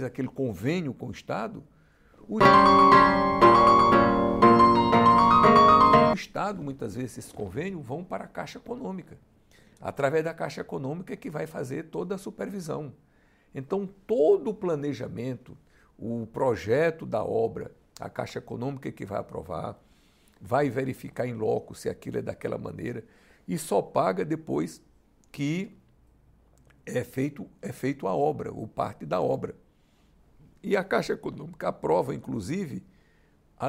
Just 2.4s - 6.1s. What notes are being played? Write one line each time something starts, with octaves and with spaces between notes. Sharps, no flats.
G3 C#4 G4 C#6
C6
C#6
C#6
G3 C#4 G4 C6
A#2 G3 C#4 C6
C#6
C#6
C#6
A#2 G3 C#4
A#2 F3 A#3 C6
C6
A#5
A#2 F3 A#3 A#5
C6
C#6
D#6
G#2 D#3 A#3 C#6
C#6
D#6
C6
D#3 A#3 C6